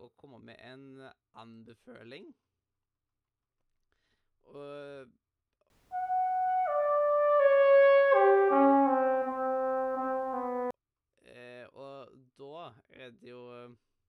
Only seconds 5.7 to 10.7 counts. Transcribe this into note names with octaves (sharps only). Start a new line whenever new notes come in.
F#5
D5
C#5
G4
C#4
C4
C4
C4
B3